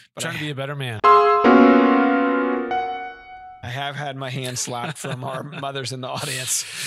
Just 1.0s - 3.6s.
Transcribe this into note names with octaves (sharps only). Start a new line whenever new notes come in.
G#4 F5 C6 E6
A#3 B3 C#4 F4 F#4 A#4
F#5